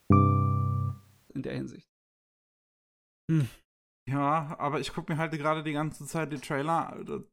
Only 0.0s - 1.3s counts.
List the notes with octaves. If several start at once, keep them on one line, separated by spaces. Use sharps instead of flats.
G2 C3 D6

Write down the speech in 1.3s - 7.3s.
in der Hinsicht. Ja, aber ich gucke mir halt gerade die ganze Zeit die Trailer äh,